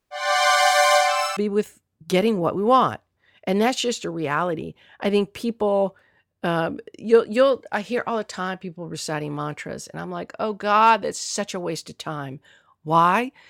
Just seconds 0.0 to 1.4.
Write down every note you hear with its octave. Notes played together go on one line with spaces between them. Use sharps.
D5 F#5 G5 C6
E6 E7